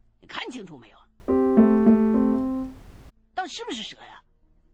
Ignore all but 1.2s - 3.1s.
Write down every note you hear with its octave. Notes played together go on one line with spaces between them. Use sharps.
C4 G4
A3
A3
C4